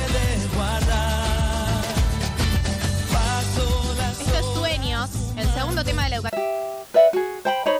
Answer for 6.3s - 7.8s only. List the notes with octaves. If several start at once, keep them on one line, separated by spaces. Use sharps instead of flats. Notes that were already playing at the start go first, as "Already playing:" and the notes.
G4 E5
B4 D5 E5 F#5
F#4 G#4
C5 G5 B5
D#4 C5 C#5 B5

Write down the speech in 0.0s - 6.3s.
La